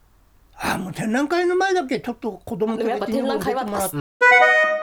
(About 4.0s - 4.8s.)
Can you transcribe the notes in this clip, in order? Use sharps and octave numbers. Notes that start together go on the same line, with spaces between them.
B4
F#5
D#5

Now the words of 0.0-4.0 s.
あもう展覧会の前だけちょっと子供でもやっぱ展覧会はもらって、う。